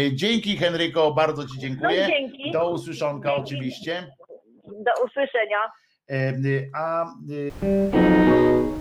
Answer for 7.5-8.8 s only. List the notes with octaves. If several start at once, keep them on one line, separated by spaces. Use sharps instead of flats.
G3
F2 F#3 A#3 B3 D#4
B2 G#4 C#5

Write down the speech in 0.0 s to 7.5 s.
Dzięki Henryko, bardzo Ci No dziękuję. dzięki. Do usłyszonka Dzięki. oczywiście. Do usłyszenia. A e,